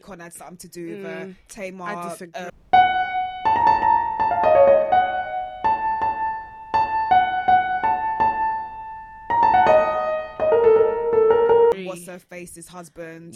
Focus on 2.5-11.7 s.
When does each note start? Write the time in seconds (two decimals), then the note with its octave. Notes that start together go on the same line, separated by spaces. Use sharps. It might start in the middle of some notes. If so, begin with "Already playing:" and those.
2.73 F#5
3.45 A5
3.56 A#5
3.67 A5
3.82 A#5
4.20 A5
4.31 F5
4.43 D#5
4.55 C#5
4.67 D#5
4.92 F#5
5.64 A5
6.02 A5
6.74 A5
7.11 F#5
7.48 F#5
7.84 A5
8.20 A5
9.30 A#5
9.43 A5
9.54 F#5
9.67 D#5
10.40 D#5
10.52 A#4
10.64 A4
10.76 A#4
11.13 A4
11.30 A#4
11.49 A#4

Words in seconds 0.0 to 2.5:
Akon had something to do with her. Tamar, disagree.